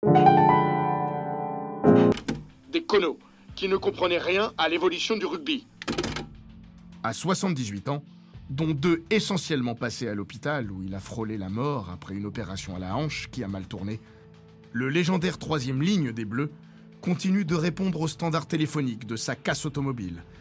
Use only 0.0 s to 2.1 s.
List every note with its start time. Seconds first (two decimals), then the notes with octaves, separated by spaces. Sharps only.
0.03 D3 F3 G#3
0.15 F#5
0.26 G5
0.37 A5
0.49 B5
1.84 A#2 F3 G#3 C4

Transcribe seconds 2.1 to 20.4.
Des connos qui ne comprenaient rien à l'évolution du rugby. À 78 ans, dont deux essentiellement passés à l'hôpital où il a frôlé la mort après une opération à la hanche qui a mal tourné, le légendaire troisième ligne des Bleus continue de répondre aux standards téléphoniques de sa casse automobile